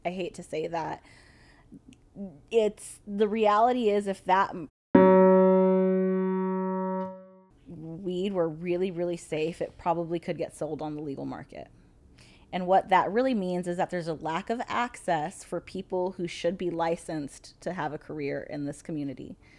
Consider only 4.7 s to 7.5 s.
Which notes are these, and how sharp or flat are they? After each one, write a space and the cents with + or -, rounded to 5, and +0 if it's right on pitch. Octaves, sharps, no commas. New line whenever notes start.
F#3 +25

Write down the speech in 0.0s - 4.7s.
I hate to say that. It's the reality is if that